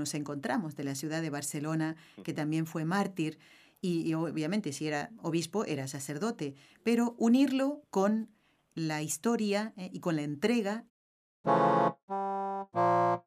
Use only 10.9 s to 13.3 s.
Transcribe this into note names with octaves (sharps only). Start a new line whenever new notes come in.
C#3 E3 F3 A3 C#4
G3
A#2 F3 A#3